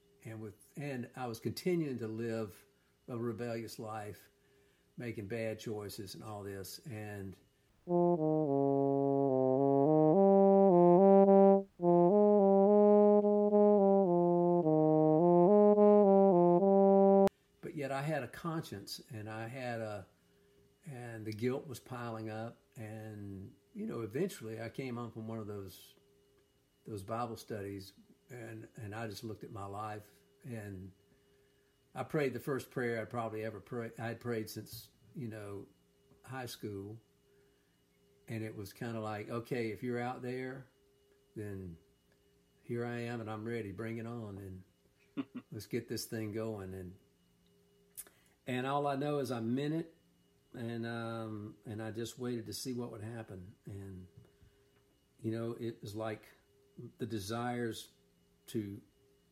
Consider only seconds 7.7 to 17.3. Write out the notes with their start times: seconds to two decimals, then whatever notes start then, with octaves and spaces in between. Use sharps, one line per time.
7.89 F3
8.17 D#3
8.46 C#3
9.29 C3
9.57 C#3
9.86 D#3
10.14 G3
10.71 F3
10.98 G3
11.26 G3
11.82 F3
12.10 G#3
12.39 G3
12.67 G#3
13.23 G#3
13.51 G#3
13.78 G3
14.06 F3
14.63 D#3
15.20 F3
15.48 G#3
15.75 G#3
16.04 G3
16.32 F3
16.60 G3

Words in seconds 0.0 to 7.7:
and with and I was continuing to live a rebellious life, making bad choices and all this, and